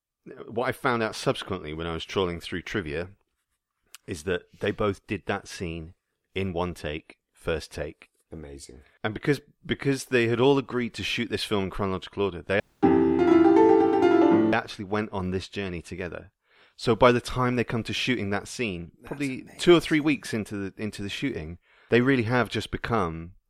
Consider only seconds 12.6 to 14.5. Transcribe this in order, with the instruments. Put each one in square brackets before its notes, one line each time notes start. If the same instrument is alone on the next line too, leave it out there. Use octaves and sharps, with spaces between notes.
[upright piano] F2 C3 E3 G4
F4
E4
F4
G4
A4
G4
G4
G4
F4
E4
D4
A2 F3